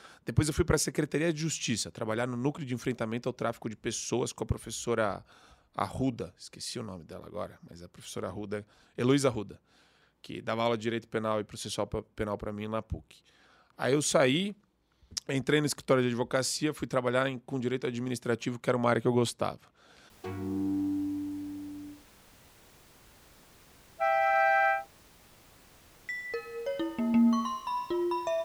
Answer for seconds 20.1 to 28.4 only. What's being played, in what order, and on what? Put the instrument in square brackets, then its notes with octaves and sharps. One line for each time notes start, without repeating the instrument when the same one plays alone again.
[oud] G2 A#3 F#4
[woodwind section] E5 G5
[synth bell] B6
A#4
C#5
E4
A#3
A#3
C#6
C6
B5
F4
B5
E5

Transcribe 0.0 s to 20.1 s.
Depois eu fui para a Secretaria de Justiça, trabalhar no núcleo de enfrentamento ao tráfico de pessoas com a professora Arruda, esqueci o nome dela agora, mas é a professora Arruda, Heloísa Arruda, que dava aula de direito penal e processual penal para mim na PUC. Aí eu saí, entrei no escritório de advocacia, fui trabalhar em- com direito administrativo, que era uma área que eu gostava.